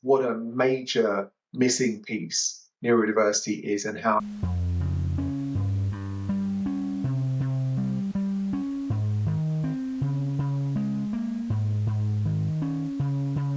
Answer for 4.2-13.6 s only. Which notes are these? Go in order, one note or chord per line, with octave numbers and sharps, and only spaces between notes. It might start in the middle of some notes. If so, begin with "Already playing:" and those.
Already playing: G#3
F2
C#3
C#4
G2
G2
G3
C#4
C3
C3
G3
G3
C#4
G#2
D#3
C4
C#3
C#3
G#3
A#3
G#2
G#2
D#3
C#4
C#3
C#3